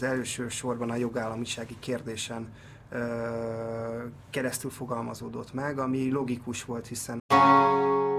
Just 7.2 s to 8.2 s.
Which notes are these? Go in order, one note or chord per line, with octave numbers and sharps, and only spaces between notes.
C#3 F#3 C#4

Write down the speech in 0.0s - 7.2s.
első sorban a jogállamisági kérdésen ö, keresztül fogalmazódott meg, ami logikus volt, hiszen